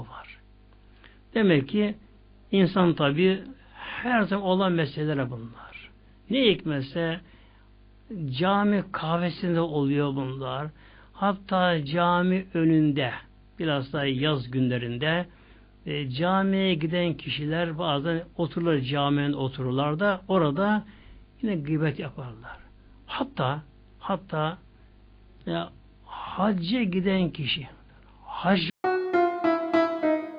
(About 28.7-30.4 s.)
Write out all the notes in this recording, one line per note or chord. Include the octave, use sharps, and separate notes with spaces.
F#4
F4
E4
E4
D#4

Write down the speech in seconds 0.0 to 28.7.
var. Demek ki insan tabi her zaman olan meseleler bunlar. Ne hikmetse cami kahvesinde oluyor bunlar. Hatta cami önünde biraz daha yaz günlerinde e, camiye giden kişiler bazen otururlar caminin otururlar da orada yine gıybet yaparlar. Hatta hatta ya, hacca giden kişi hac